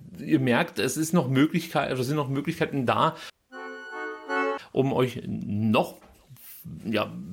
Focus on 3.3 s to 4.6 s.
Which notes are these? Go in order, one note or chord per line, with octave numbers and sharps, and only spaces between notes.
C4 F#4 A4 F#6
D#4 F#4 A4
C#4 F#4 A4 F#6
E6